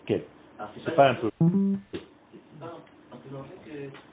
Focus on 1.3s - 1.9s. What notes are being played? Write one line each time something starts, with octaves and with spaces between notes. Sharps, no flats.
E3
F3
G3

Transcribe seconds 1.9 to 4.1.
C'est pas un, peu fait